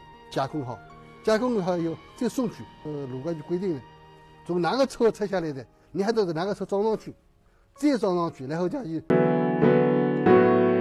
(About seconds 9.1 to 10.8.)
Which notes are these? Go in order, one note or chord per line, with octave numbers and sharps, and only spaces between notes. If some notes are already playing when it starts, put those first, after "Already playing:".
Already playing: D3 E3 F#3 B3 E4
D3 F#3 B3
A2 F#3 B3 F#4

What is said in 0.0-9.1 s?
加工好，加工好以后再送去。呃，鲁冠就规定了。从哪个车拆下来的，你还得在哪个车装上去，再装上去，然后就